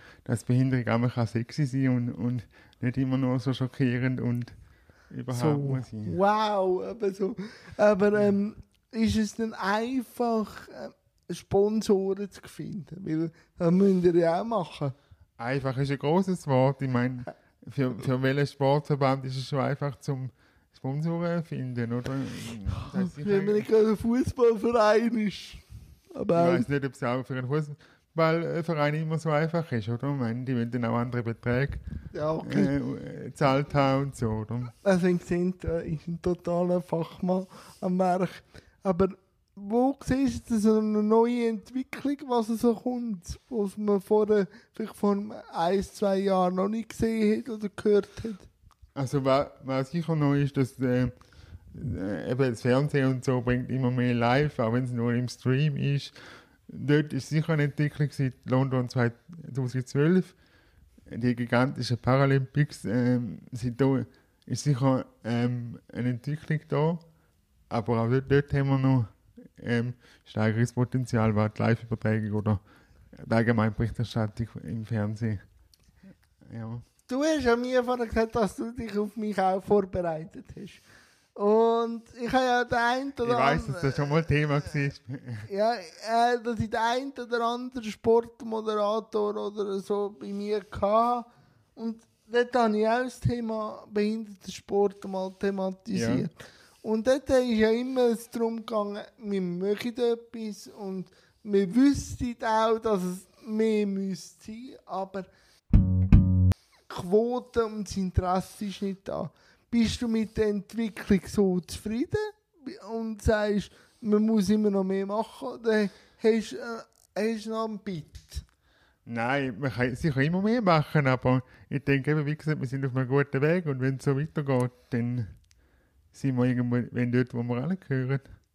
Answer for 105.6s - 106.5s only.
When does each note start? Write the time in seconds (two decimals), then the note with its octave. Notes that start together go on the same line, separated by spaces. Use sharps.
105.74 F#2
106.12 F#2